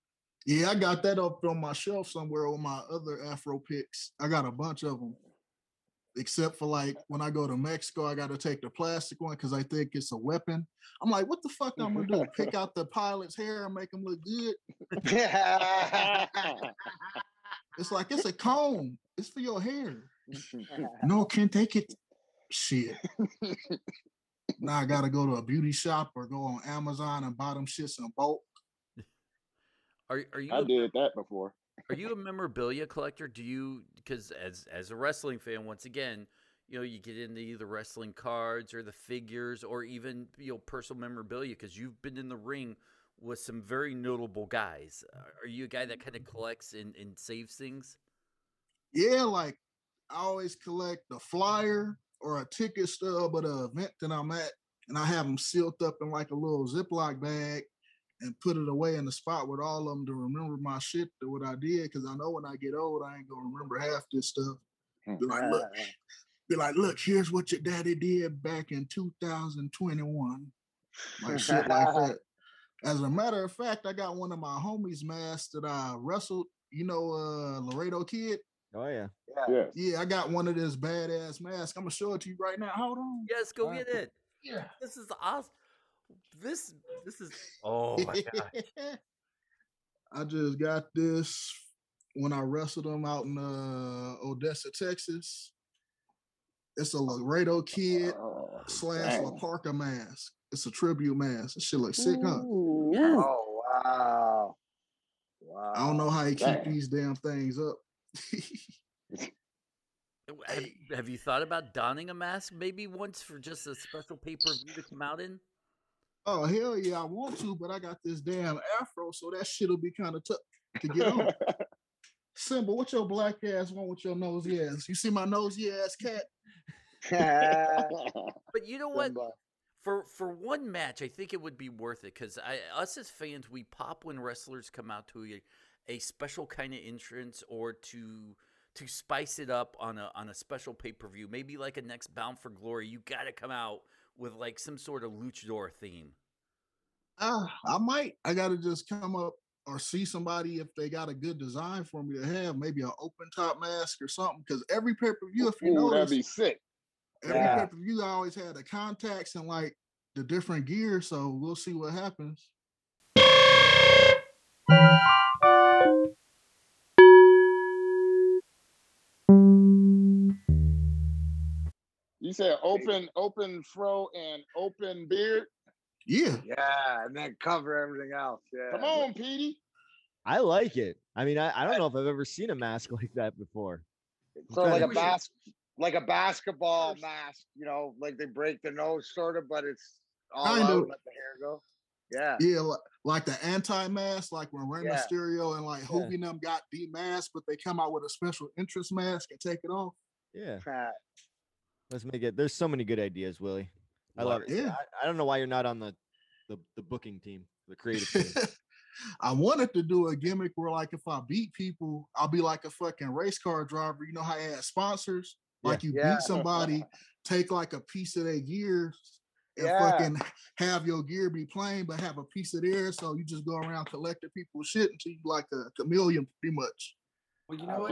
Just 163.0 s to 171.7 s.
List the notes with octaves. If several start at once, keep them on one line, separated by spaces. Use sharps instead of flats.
C5 C#5
D#3 E3 C#5 G5 B5 F6
C6 D6
F4 D5 F#5 D6
D#4 C5
F#4
G3
D#2